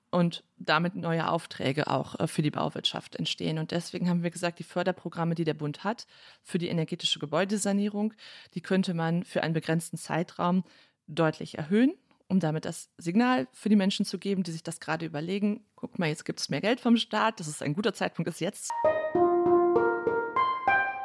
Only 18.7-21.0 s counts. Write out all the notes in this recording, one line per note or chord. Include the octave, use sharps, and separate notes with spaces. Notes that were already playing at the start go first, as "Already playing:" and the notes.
Already playing: A#5
D#5
F4
F4
A#4
A#4
C6
G5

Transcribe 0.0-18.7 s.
und damit neue Aufträge auch äh, für die Bauwirtschaft entstehen. Und deswegen haben wir gesagt, die Förderprogramme, die der Bund hat für die energetische Gebäudesanierung, die könnte man für einen begrenzten Zeitraum deutlich erhöhen, um damit das Signal für die Menschen zu geben, die sich das gerade überlegen, guck mal, jetzt gibt es mehr Geld vom Staat, das ist ein guter Zeitpunkt, es jetzt